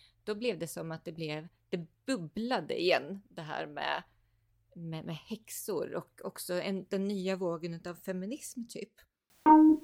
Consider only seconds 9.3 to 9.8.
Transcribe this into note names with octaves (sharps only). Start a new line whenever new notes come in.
D#4